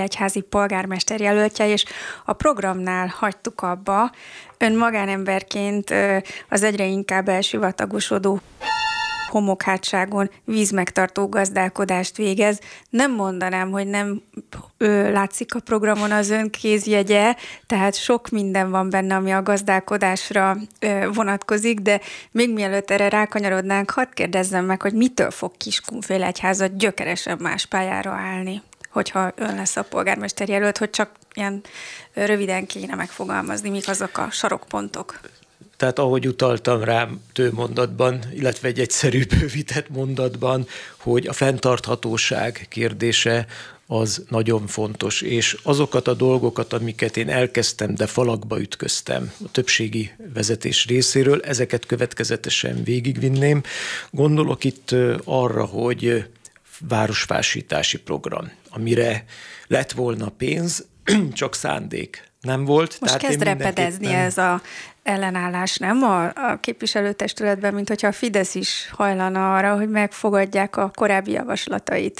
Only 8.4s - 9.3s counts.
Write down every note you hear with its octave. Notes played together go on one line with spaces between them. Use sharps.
A5 A#5 F6